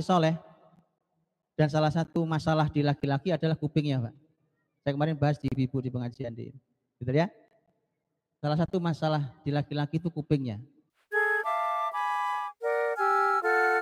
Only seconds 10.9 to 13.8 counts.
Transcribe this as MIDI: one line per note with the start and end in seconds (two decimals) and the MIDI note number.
11.11 11.43 68
11.11 11.43 69
11.11 11.43 92
11.44 11.90 76
11.44 11.90 77
11.44 11.90 81
11.44 11.90 86
11.92 12.47 80
11.92 12.47 83
11.92 12.47 86
12.62 12.93 70
12.62 12.93 74
12.62 12.93 78
12.97 13.41 67
12.97 13.41 80
12.97 13.41 88
12.97 13.41 89
13.42 13.78 65
13.42 13.78 69
13.42 13.78 78
13.42 13.78 89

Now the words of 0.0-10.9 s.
soleh dan salah satu masalah di laki-laki adalah kupingnya, Pak. Saya kemarin bahas di ibu di pengajian di, gitu ya. Salah satu masalah di laki-laki itu kupingnya.